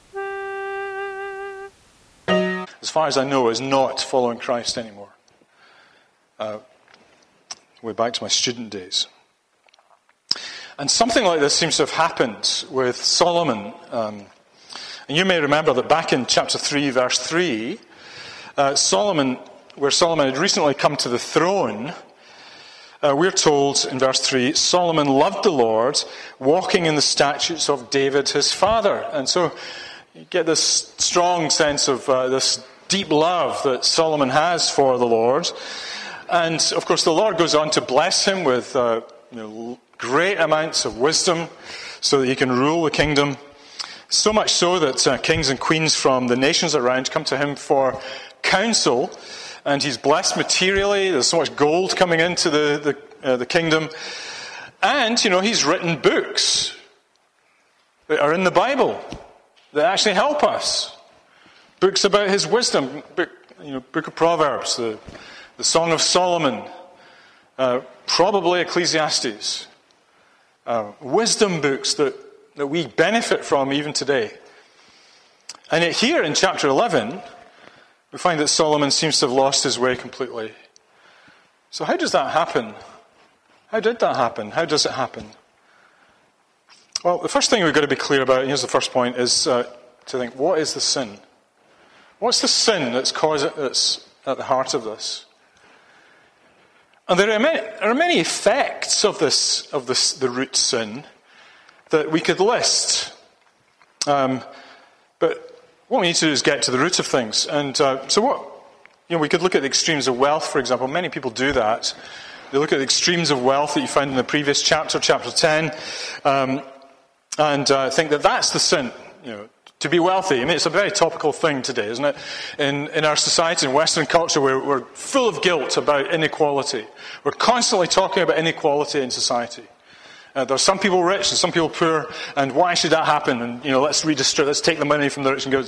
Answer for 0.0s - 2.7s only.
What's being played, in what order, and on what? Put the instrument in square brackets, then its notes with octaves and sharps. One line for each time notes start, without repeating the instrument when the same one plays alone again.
[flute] G4
[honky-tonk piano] F#3 D#5 F7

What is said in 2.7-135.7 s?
as far as I know, is not following Christ anymore. Uh, way back to my student days. And something like this seems to have happened with Solomon. Um, and you may remember that back in chapter 3, verse 3, uh, Solomon, where Solomon had recently come to the throne, uh, we're told in verse 3 Solomon loved the Lord, walking in the statutes of David his father. And so you get this strong sense of uh, this deep love that Solomon has for the Lord. And of course, the Lord goes on to bless him with uh, you know, great amounts of wisdom so that he can rule the kingdom. So much so that uh, kings and queens from the nations around come to him for counsel and he's blessed materially. There's so much gold coming into the, the, uh, the kingdom. And, you know, he's written books that are in the Bible that actually help us. Books about his wisdom, book, you know, book of Proverbs, the, the Song of Solomon, uh, probably Ecclesiastes. Uh, wisdom books that, that we benefit from even today. And yet, here in chapter 11, we find that Solomon seems to have lost his way completely. So, how does that happen? How did that happen? How does it happen? Well, the first thing we've got to be clear about, and here's the first point, is uh, to think what is the sin? What's the sin that's, caused, that's at the heart of this? And there are many, there are many effects of this, of this, the root sin, that we could list. Um, what we need to do is get to the root of things. And uh, so, what you know, we could look at the extremes of wealth, for example. Many people do that. They look at the extremes of wealth that you find in the previous chapter, chapter 10, um, and uh, think that that's the sin. You know, to be wealthy. I mean, it's a very topical thing today, isn't it? In, in our society, in Western culture, we're, we're full of guilt about inequality. We're constantly talking about inequality in society. Uh, there are some people rich and some people poor, and why should that happen? And, you know, let's redistribute, let's take the money from the rich and give it